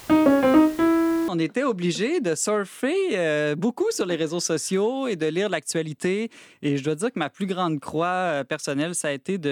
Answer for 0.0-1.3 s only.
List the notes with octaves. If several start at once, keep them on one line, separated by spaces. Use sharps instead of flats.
D#4
C#4
C4
D#4
E4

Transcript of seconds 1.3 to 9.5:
on était obligés de surfer euh, beaucoup sur les réseaux sociaux et de lire l'actualité. Et je dois dire que ma plus grande croix euh, personnelle, ça a été de